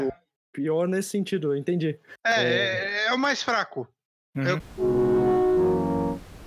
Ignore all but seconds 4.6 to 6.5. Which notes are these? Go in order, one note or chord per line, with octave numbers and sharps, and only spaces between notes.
C#2 B2 G#3 D#4 F#4
F#2 E3 A#3 C#4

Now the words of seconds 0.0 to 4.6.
O pior nesse sentido, eu entendi. É, é, é o mais fraco. É o Uhum.